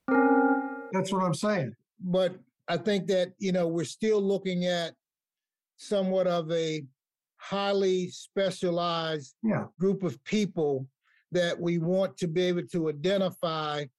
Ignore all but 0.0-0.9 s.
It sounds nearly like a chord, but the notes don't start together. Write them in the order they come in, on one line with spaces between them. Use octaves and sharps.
C4 A#4 C#4